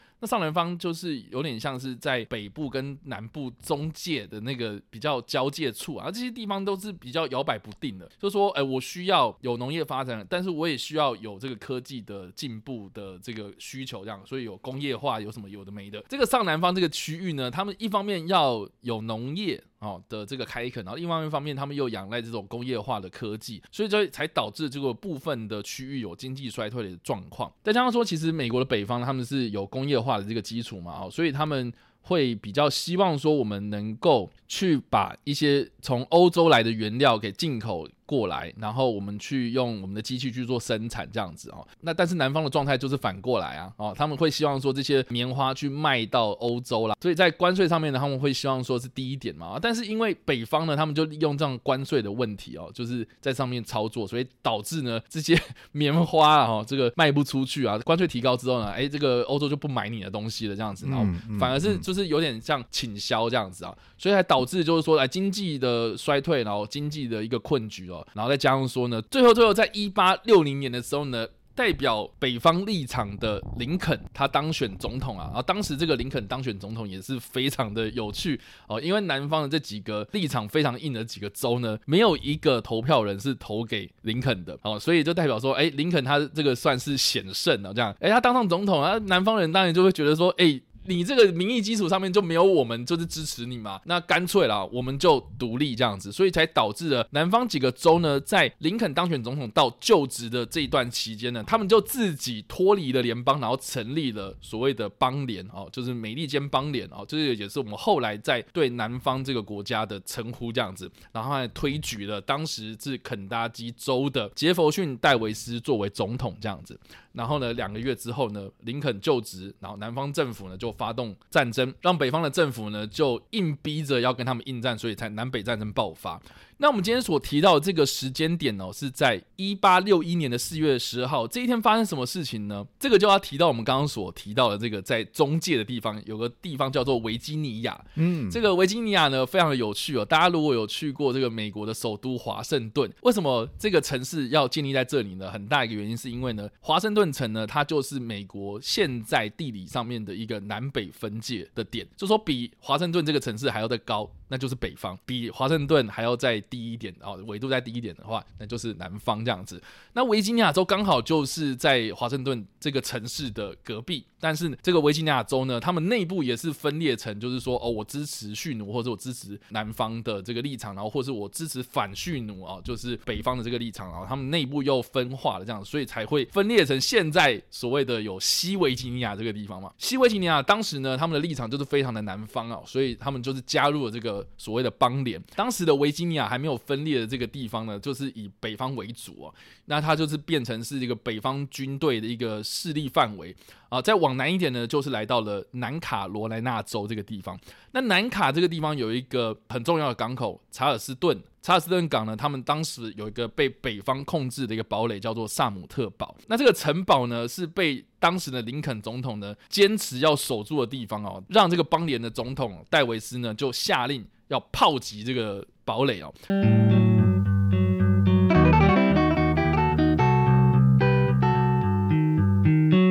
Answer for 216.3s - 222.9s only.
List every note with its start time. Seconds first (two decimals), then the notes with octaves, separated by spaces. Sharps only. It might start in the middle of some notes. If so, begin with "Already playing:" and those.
Already playing: G3
216.43 A2
216.71 F#3
216.98 G2
217.26 G2
217.53 F#3
217.80 G2
218.07 F#3
218.30 E4
218.35 D#2 D#4 F#4
218.45 B4
218.53 A4
218.61 G3 G4
218.69 F#4
218.76 C4 E4
218.90 D#2
218.96 D#4 F#4
219.11 E4
219.17 D#2 D#4 F#4
219.37 E4 G4
219.44 D#2
219.53 G4
219.57 F#4 A4
219.71 D#2
219.78 D#4 F#4
219.99 C2 F#4 A4
220.27 C2
220.54 C2
220.81 C2 G4 B4
221.08 C2
221.22 F#4 A4
221.35 C2
221.63 G2
221.91 D#3
222.18 G2
222.45 D#3
222.72 F#3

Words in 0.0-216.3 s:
那上南方就是有点像是在北部跟南部中界的那个比较交界处啊，这些地方都是比较摇摆不定的。就说，哎，我需要有农业发展，但是我也需要有这个科技的进步的这个需求，这样，所以有工业化，有什么有的没的。这个上南方这个区域呢，他们一方面要有农业。哦的这个开垦，然后另外一方面，他们又仰赖这种工业化的科技，所以就才导致这个部分的区域有经济衰退的状况。再加上说，其实美国的北方他们是有工业化的这个基础嘛，哦，所以他们。会比较希望说，我们能够去把一些从欧洲来的原料给进口过来，然后我们去用我们的机器去做生产，这样子哦。那但是南方的状态就是反过来啊，哦，他们会希望说这些棉花去卖到欧洲啦，所以在关税上面呢，他们会希望说是低一点嘛。但是因为北方呢，他们就利用这样关税的问题哦，就是在上面操作，所以导致呢 这些棉花啊，这个卖不出去啊。关税提高之后呢，哎，这个欧洲就不买你的东西了，这样子，然后反而是就是。有点像倾销这样子啊，所以还导致就是说，来经济的衰退，然后经济的一个困局哦，然后再加上说呢，最后最后在一八六零年的时候呢，代表北方立场的林肯他当选总统啊，然后当时这个林肯当选总统也是非常的有趣哦，因为南方的这几个立场非常硬的几个州呢，没有一个投票人是投给林肯的哦，所以就代表说，哎，林肯他这个算是险胜啊，这样，哎，他当上总统啊，南方人当然就会觉得说，哎。你这个民意基础上面就没有我们就是支持你嘛？那干脆啦，我们就独立这样子，所以才导致了南方几个州呢，在林肯当选总统到就职的这一段期间呢，他们就自己脱离了联邦，然后成立了所谓的邦联哦，就是美利坚邦联哦，这也是我们后来在对南方这个国家的称呼这样子，然后还推举了当时是肯塔基州的杰佛逊戴维斯作为总统这样子，然后呢，两个月之后呢，林肯就职，然后南方政府呢就。发动战争，让北方的政府呢就硬逼着要跟他们应战，所以才南北战争爆发。那我们今天所提到的这个时间点哦，是在一八六一年的四月十二号。这一天发生什么事情呢？这个就要提到我们刚刚所提到的这个在中介的地方，有个地方叫做维吉尼亚。嗯，这个维吉尼亚呢非常的有趣哦。大家如果有去过这个美国的首都华盛顿，为什么这个城市要建立在这里呢？很大一个原因是因为呢，华盛顿城呢它就是美国现在地理上面的一个南。南北分界的点，就说比华盛顿这个城市还要再高，那就是北方；比华盛顿还要再低一点哦，纬度再低一点的话，那就是南方这样子。那维吉尼亚州刚好就是在华盛顿这个城市的隔壁，但是这个维吉尼亚州呢，他们内部也是分裂成，就是说哦，我支持蓄奴，或者我支持南方的这个立场，然后或是我支持反蓄奴啊，就是北方的这个立场，然后他们内部又分化了这样，所以才会分裂成现在所谓的有西维吉尼亚这个地方嘛。西维吉尼亚当时呢，他们的立场就是非常的南方啊，所以他们就是加入了这个所谓的邦联。当时的维吉尼亚还还没有分裂的这个地方呢，就是以北方为主啊，那它就是变成是一个北方军队的一个势力范围啊。再往南一点呢，就是来到了南卡罗来纳州这个地方。那南卡这个地方有一个很重要的港口查尔斯顿。查尔斯顿港呢，他们当时有一个被北方控制的一个堡垒，叫做萨姆特堡。那这个城堡呢，是被当时的林肯总统呢坚持要守住的地方哦，让这个邦联的总统戴维斯呢就下令要炮击这个堡垒哦。